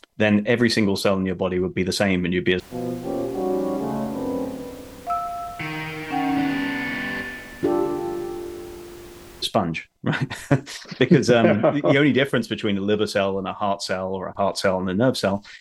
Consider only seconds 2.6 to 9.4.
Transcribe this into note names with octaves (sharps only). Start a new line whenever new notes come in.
B2 F3
B2 A#3 C#4 F4 G4 C5
F3 G3 C#4 D#4 F#4
C#3 G#3 A3
F#2 A2 C4 D4 B4
F5 E6
D#3
C#4 F#5 G5
B3 D4
D4 F4 G4 A4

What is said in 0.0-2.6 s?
then every single cell in your body would be the same and you'd be a